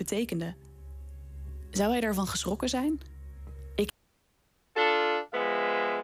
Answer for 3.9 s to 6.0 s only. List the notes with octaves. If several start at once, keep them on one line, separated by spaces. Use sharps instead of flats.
D4 F4 A4
F3 G#3 B3 E5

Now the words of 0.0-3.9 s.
betekende. Zou hij daarvan geschrokken zijn? Ik